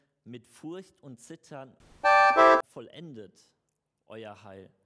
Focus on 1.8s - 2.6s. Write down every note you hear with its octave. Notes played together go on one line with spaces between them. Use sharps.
D5 G5 A5
E4 G4 A4 C5 E5